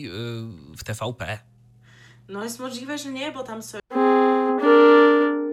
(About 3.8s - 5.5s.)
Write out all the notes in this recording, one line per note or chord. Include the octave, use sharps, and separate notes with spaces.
C4 G#4
D4 A#4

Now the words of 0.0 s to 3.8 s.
y, w TVP. No jest możliwe, że nie, bo tam są